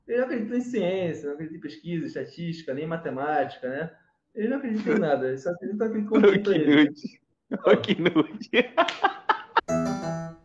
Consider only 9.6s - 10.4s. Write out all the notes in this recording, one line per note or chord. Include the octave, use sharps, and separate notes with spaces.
E2 E5
G3 D5
E3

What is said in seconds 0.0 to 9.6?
Eles não acreditam em ciência, não acreditam em pesquisa, estatística, nem matemática, né? Eles não acreditam em nada, eles só acreditam naquilo que Ô, convém pra que eles. nude. Ô, que nude.